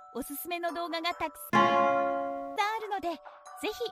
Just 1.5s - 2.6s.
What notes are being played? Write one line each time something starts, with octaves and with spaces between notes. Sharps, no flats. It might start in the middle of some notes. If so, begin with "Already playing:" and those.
C#4 F4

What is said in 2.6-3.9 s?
あるので、ぜひ